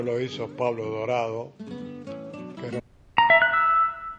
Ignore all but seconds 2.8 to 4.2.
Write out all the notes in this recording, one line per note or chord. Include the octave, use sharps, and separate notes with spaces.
A#5
E5
F#6
E6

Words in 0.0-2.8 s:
lo hizo Pablo Dorado, que era